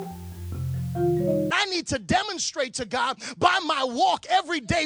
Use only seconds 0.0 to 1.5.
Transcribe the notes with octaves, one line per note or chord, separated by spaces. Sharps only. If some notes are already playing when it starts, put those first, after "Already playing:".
Already playing: F3 G4 G5
F2
F2
C3
F3
D#3 F4 F5
G3 C#5
D#4 D#5